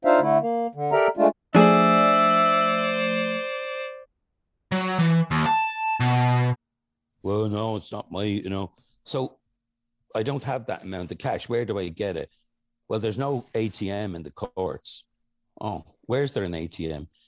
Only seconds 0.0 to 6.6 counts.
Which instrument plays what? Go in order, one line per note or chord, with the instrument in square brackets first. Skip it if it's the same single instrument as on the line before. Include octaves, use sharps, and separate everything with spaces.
[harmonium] D4 D#4 F4 C5 E5 F5
D3 A3 E4
A#3
D3
G4 A4 A#4 D5 E5 A#5
G#3 A3 D4 F4
[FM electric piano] F3 A3 [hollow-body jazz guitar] D4 G#4 [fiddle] C5 D5 [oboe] E5
[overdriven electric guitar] F#3
E3
D#2
A5
B2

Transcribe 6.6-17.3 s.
Well, no, it's not my, you know. So I don't have that amount of cash. Where do I get it? Well, there's no ATM in the courts. Oh, where's there an ATM?